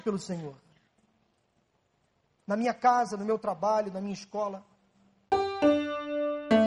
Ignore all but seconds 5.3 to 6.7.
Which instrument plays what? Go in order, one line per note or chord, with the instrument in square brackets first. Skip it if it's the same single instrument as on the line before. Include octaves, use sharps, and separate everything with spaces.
[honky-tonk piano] G4
D4
A3